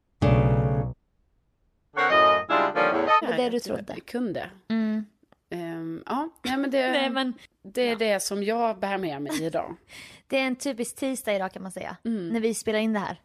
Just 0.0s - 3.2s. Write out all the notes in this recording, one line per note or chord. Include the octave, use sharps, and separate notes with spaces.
B1 C#3 A3 D4
D3 C4 A#4 C#5 F#5
F#2 A2 D#5
C#3 G3 G#3 D4 E4 F4
D3 D#3 F3 G3 A#3 C#4
E2 A2
A4 D#5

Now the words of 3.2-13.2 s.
var här, det du att jag trodde. kunde. Ehm, ja, nej men det, Nej, men det är det som jag bär med mig idag. det är en typisk tisdag idag kan man säga. Mm. När vi spelar in det här.